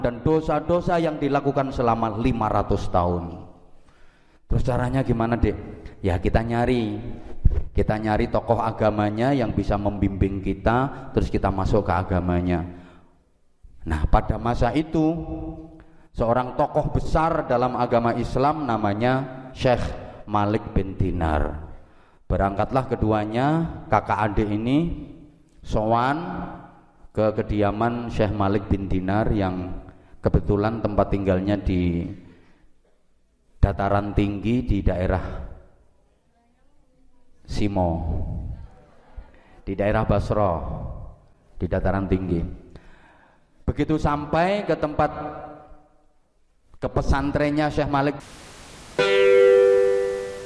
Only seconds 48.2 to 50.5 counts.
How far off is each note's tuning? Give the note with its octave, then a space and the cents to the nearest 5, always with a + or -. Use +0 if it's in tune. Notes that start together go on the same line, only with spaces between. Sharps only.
G3 +0 B4 +0